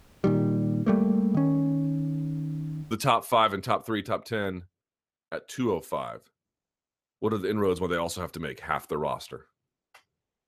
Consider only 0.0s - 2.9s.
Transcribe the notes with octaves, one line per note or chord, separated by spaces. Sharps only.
A#2 D#3 G3
G3 A3 A#3
D#3 C#4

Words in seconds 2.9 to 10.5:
the top five and top three, top ten at 205. What are the inroads when they also have to make half the roster?